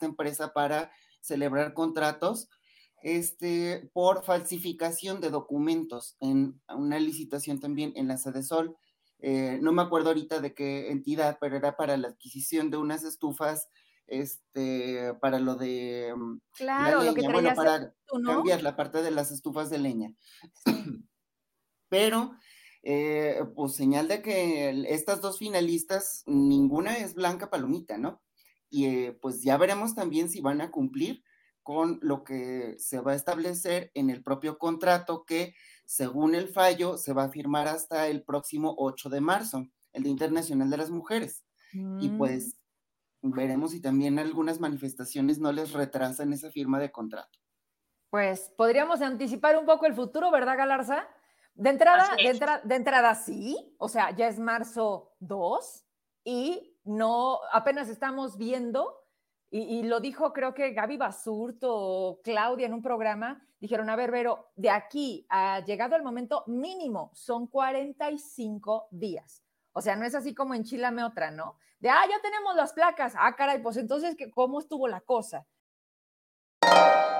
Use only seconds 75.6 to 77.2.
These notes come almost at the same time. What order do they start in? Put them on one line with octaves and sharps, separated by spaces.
A#5 F5 D#5 G5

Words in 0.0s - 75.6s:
empresa para celebrar contratos este, por falsificación de documentos en una licitación también en la sede Sol. Eh, no me acuerdo ahorita de qué entidad, pero era para la adquisición de unas estufas, este, para lo de mm, claro, lo que bueno, para cambiar la parte de las estufas de leña. pero, eh, pues señal de que estas dos finalistas, ninguna es Blanca Palomita, ¿no? Y eh, pues ya veremos también si van a cumplir con lo que se va a establecer en el propio contrato que, según el fallo, se va a firmar hasta el próximo 8 de marzo, el Día Internacional de las Mujeres. Y mm. pues veremos si también algunas manifestaciones no les retrasan esa firma de contrato. Pues podríamos anticipar un poco el futuro, ¿verdad, Galarza? De entrada, de, de entrada sí, o sea, ya es marzo 2 y no, apenas estamos viendo y, lo dijo creo que Gaby Basurto o Claudia en un programa, dijeron, a ver, pero de aquí a llegado el momento mínimo son 45 días. O sea, no es así como en Chilame otra, ¿no? De, ah, ya tenemos las placas. Ah, caray, pues entonces, ¿cómo estuvo la cosa?